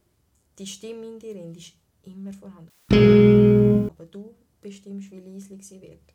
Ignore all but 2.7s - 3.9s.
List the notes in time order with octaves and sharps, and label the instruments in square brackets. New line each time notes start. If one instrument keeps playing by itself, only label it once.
[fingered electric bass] B1 G#3